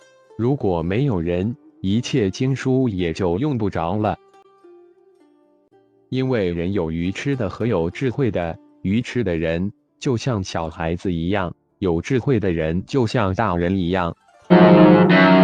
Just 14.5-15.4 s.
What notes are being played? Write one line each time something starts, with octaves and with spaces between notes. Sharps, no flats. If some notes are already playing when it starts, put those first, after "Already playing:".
Already playing: G#2 F3 F#3
D#3
F#2